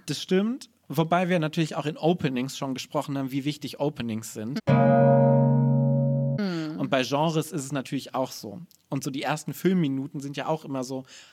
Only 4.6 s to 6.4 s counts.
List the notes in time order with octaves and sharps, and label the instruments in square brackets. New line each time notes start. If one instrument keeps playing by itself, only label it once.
[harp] C#3 G#3 A#3